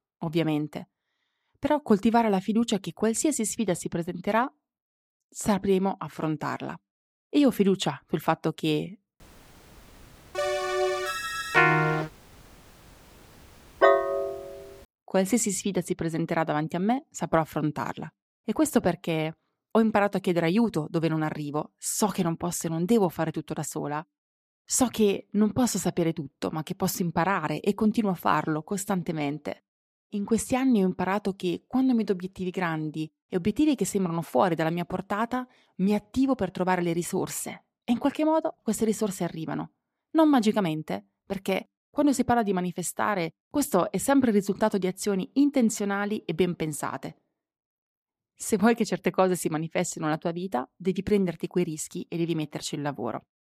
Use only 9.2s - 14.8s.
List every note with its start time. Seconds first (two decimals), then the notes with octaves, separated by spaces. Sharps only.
10.35 F#4 D5
11.05 E6 G#6 A#6
11.55 D#3 F4 F#4 A#4
13.81 F4 G4 C#5 E5 F5 D#6